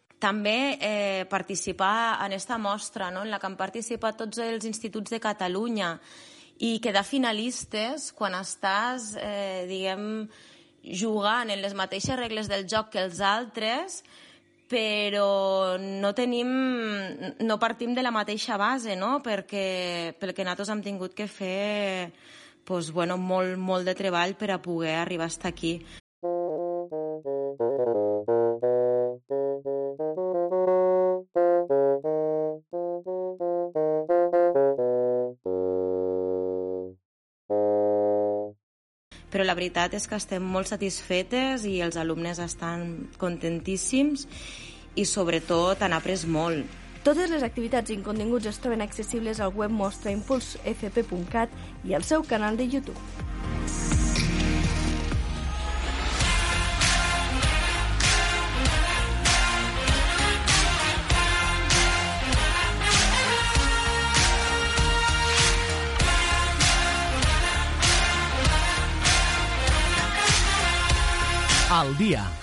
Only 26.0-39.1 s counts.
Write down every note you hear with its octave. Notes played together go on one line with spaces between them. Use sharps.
F3
D#3
F3
D#3
C#3
A#2
C#3
B2
A#2
G#2
A#2
B2
C#3
C#3
D#3
F#3
F3
F#3
F#3
F3
C#3
D#3
F3
F#3
F3
D#3
F3
F3
C#3
B2
F#2
G#2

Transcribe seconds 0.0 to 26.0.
també eh, participar en aquesta mostra, no? en la que han participat tots els instituts de Catalunya i quedar finalistes quan estàs, eh, diguem, jugant en les mateixes regles del joc que els altres, però no tenim, no partim de la mateixa base, no? perquè, perquè nosaltres hem tingut que fer pues, bueno, molt, molt de treball per a poder arribar a estar aquí.